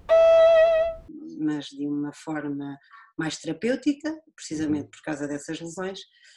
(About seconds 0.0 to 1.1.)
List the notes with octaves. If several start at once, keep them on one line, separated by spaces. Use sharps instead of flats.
E5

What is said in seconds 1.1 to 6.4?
mas de uma forma mais terapêutica, precisamente por causa dessas lesões.